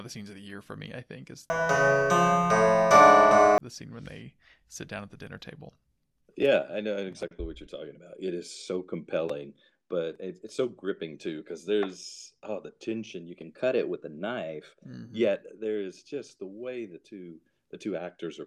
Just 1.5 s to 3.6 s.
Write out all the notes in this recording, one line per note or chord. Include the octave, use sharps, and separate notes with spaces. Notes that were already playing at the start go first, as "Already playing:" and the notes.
Already playing: E3
C#3
F3
A2
G#2 D4 E4
G#2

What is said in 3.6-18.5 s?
the scene when they sit down at the dinner table. Yeah, I know exactly what you're talking about. It is so compelling, but it, it's so gripping too because there's oh the tension. You can cut it with a knife, mm-hmm. yet there's just the way the two the two actors are